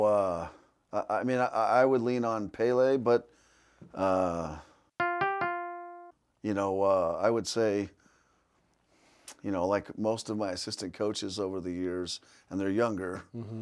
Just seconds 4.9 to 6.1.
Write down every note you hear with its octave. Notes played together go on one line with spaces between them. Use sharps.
F4
G4
F4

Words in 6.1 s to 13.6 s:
you know, uh, I would say, you know, like most of my assistant coaches over the years, and they're younger.